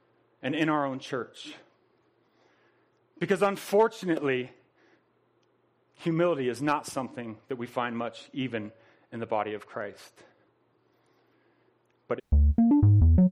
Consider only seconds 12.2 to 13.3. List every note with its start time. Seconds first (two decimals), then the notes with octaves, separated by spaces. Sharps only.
12.32 D2
12.58 A#3
12.71 D4
12.83 G#2
13.01 E2
13.18 F#3